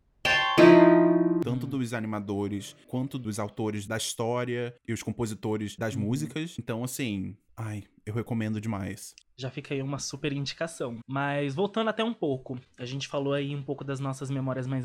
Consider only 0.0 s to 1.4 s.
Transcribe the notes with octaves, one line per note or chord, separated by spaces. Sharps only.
C#5 G5 A5 C6
F3 D#4 E4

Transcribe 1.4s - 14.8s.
tanto dos animadores quanto dos autores da história e os compositores das Uhum. músicas. Então, assim, ai, eu recomendo demais. Já fica aí uma super indicação. Mas voltando até um pouco, a gente falou aí um pouco das nossas memórias mais